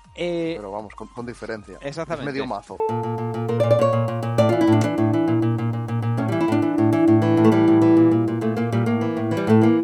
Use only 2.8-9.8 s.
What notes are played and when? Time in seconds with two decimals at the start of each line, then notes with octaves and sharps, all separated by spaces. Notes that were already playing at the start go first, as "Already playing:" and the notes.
Already playing: A4
2.89 A#2
3.03 A#2
3.18 A#2
3.34 A#2
3.48 A#2 A#4
3.60 D5
3.63 A#2
3.71 D5
3.79 A#2 C#5
3.93 A#2
4.08 A#2
4.23 A#2
4.38 A2 D5
4.49 E3 F4
4.61 E4
4.67 A2 D4
4.83 E3 D4
4.98 A2
5.13 E3
5.28 A#2
5.42 A#2
5.58 A#2
5.73 A#2
5.88 A#2
6.02 A#2
6.17 A2 C#4
6.28 E3 G3
6.41 E4
6.48 A2 D4
6.62 E3
6.78 A2
6.93 E3
7.08 A2
7.22 E3
7.37 A2
7.45 A3
7.52 E3 G3
7.68 A2
7.82 E3
7.97 A#2
8.11 A#2
8.28 A#2
8.41 A#2 A3
8.57 A#2 A#3
8.72 A#2 G3
8.86 A2 A#3
9.01 E3
9.17 A2
9.31 E3
9.37 G3
9.47 A2 A3
9.62 E3 A#3